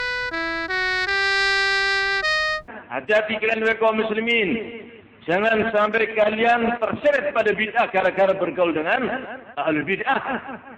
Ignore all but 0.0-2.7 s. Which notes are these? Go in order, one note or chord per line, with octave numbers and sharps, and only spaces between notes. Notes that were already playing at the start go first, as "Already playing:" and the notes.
Already playing: B4
E4
F#4
G4
D#5